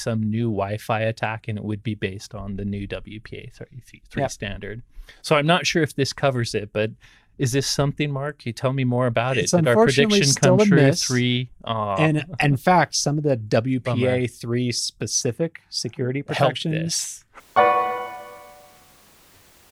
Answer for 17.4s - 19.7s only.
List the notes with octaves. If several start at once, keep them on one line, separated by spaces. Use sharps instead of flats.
B4 D5 F#5 C#6